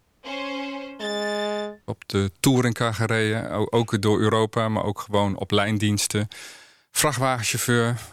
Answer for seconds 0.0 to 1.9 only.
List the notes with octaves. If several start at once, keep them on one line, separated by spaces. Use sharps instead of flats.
C#4 C5
G#3 A6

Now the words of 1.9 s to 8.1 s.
op de touringcar gereden. Ook door Europa, maar ook gewoon op lijndiensten. Vrachtwagenchauffeur.